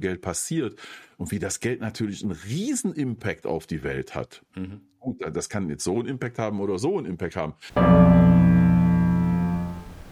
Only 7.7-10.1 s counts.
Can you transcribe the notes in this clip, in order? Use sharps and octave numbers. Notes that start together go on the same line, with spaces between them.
B1 F2 D5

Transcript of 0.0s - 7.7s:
Geld passiert und wie das Geld natürlich einen riesen Impact auf die Welt hat. Mhm. Gut, das kann jetzt so einen Impact haben oder so einen Impact haben.